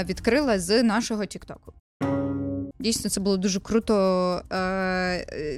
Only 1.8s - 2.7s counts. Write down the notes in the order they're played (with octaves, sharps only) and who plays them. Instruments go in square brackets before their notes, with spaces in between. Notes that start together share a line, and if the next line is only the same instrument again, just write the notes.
[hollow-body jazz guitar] C#2 G2 C#3 C#4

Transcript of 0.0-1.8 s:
відкрила з нашого Тіктоку.